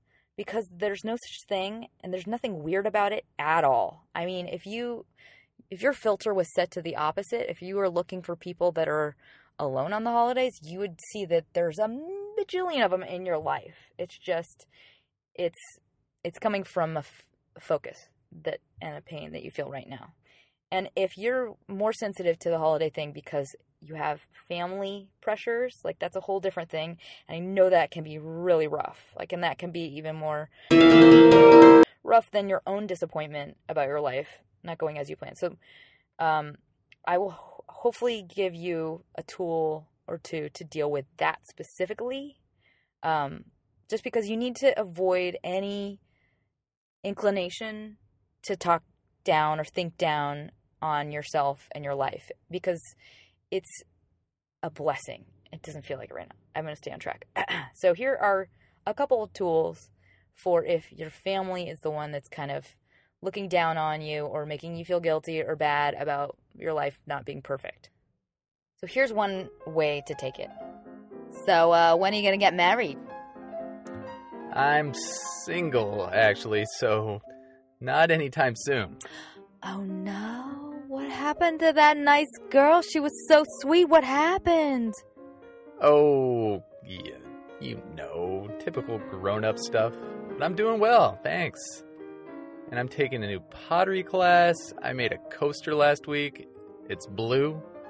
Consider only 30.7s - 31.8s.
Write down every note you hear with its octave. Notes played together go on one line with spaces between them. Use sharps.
E3 E5
F5
A#3 E5
C5
A#3
G3 A#4
E4
C5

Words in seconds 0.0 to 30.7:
because there's no such thing and there's nothing weird about it at all. I mean, if you if your filter was set to the opposite, if you were looking for people that are alone on the holidays, you would see that there's a bajillion of them in your life. It's just it's it's coming from a f- focus that and a pain that you feel right now. And if you're more sensitive to the holiday thing because you have family pressures, like that's a whole different thing. And I know that can be really rough. Like, and that can be even more